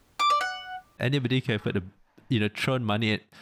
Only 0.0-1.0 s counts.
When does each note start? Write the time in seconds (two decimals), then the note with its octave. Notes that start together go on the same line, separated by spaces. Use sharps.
0.20 D6
0.30 D5
0.41 F#5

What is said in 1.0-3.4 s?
Anybody could have put a you know, thrown money at